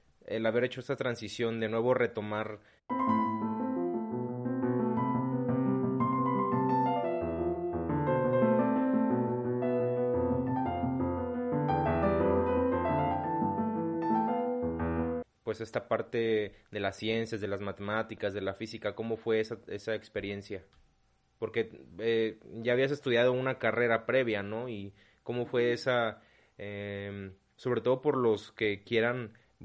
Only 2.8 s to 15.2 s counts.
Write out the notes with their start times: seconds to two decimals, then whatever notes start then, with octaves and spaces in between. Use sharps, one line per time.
2.90 C4 B5
2.99 C6
3.07 A2 B5
3.24 A2
3.42 A3
3.60 C4
3.76 F3
3.94 A3
4.11 B2
4.28 B2
4.45 C4
4.62 B2
4.79 A3
4.97 C3 B5
5.15 C3
5.31 B3
5.48 C3
5.66 G3
5.83 C3
6.00 C3 C6
6.13 B3 C6
6.26 B5
6.35 G3 C6
6.52 C3 A5
6.69 B3 A5
6.86 B3 F5
6.96 D5
7.03 F3 E5
7.21 E2
7.38 F3
7.55 F3
7.73 E2
7.89 D3
8.07 B2 C5
8.24 B2
8.33 C5
8.42 A3
8.59 C4 D5
8.76 C4
8.93 A3
9.10 B2
9.27 B2
9.44 B2
9.62 B3 E5
9.79 B2
9.96 B3
10.14 F2
10.30 C3
10.47 C3 A5
10.56 G5
10.65 F2 F5
10.83 C3
11.00 F2
11.17 B3
11.34 B3
11.52 D3
11.68 E2 G5
11.86 E2 E5
12.03 G3 D5
12.20 F2 B4
12.37 C4
12.46 B4
12.55 C4
12.72 F2 C5
12.85 D3 E5
12.98 F5
13.06 D3 G5
13.24 E3 A5
13.41 G2
13.58 A3
13.75 E3
13.93 E3
14.02 A5
14.10 A3 G5
14.27 B3 F5
14.45 B3
14.62 E2
14.79 E2
14.96 B3